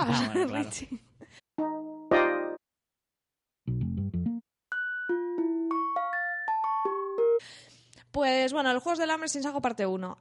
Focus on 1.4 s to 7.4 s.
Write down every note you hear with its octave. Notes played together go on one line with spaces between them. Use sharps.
D#4
D#4 F4 G4 C5 D5 D#5
B1
F1
G2
F2
A#3
F#6
F4
E4
C#6
F5
A6
A5
C#6
G4
A#4